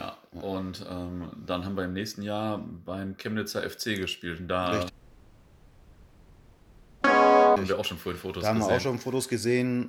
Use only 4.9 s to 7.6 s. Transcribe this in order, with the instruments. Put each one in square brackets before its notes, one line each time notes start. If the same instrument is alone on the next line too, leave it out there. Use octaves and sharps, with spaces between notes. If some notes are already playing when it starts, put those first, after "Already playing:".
[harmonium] G#3 B3 [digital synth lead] C#4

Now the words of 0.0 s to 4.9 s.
Ja, und ähm, dann haben wir im nächsten Jahr beim Chemnitzer FC gespielt. Und da richtig.